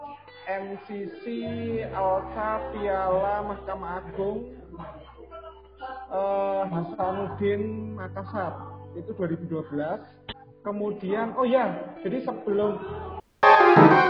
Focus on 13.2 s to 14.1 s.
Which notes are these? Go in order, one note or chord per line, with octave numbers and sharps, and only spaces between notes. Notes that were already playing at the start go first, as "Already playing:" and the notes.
G#4 C5 C#5 D#5 G5 A5
F4 G4 G#4
D3 E3 G3 A3 D#4
F#4 C5 G5